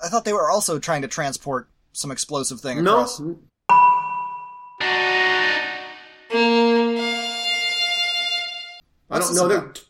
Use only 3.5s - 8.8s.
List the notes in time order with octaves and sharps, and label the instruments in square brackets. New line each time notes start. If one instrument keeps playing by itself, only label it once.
[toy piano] B5
[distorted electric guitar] D4 D#4 [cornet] F#4
[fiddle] A#3
F5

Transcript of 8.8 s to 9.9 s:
I don't know. They're